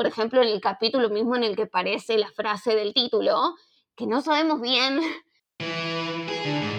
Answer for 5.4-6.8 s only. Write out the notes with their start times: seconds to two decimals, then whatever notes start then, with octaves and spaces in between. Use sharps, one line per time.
5.60 E3
6.28 G#4
6.45 D3
6.62 G#2